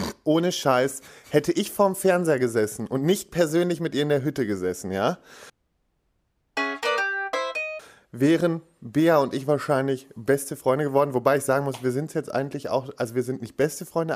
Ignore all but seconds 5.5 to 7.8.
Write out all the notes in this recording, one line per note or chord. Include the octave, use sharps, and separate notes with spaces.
C#4 G#4 E5 F#5
A#3 B4 D5 D#6
G4
E4 C5 E5
D#5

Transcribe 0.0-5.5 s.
Ohne Scheiß. Hätte ich vorm Fernseher gesessen und nicht persönlich mit ihr in der Hütte gesessen, ja,